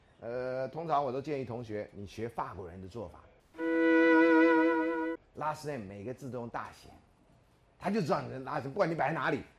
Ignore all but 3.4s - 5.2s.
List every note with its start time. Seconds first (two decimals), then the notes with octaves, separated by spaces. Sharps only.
3.59 E4 B4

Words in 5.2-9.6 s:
，last name 每个字都用大写，他就知道你的 last，不管你摆在哪里，